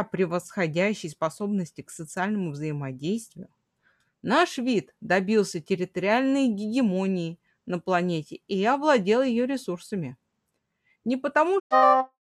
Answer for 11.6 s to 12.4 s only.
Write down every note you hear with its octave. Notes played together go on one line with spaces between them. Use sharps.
C4 D#5
D5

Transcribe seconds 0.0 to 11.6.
превосходящей способности к социальному взаимодействию, наш вид добился территориальной гегемонии на планете и овладел ее ресурсами. Не потому,